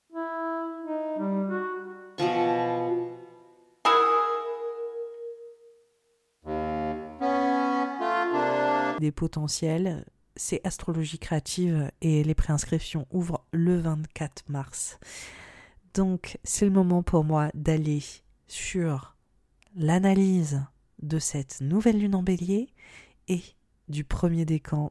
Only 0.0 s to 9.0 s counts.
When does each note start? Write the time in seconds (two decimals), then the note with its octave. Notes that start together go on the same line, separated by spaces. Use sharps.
0.12 E4
0.81 D#4
1.19 G3
1.47 F#4
2.18 B2 E3 F3 C#6
3.85 E4 F#4 G#4 A#4
6.44 D#2
7.21 B3 C#4
8.00 A3 F4
8.33 C3 A#3 D4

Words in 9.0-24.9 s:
des potentiels. C'est Astrologie créative et les préinscriptions ouvrent le 24 mars. Donc c'est le moment pour moi d'aller sur l'analyse de cette nouvelle lune en bélier et du premier décan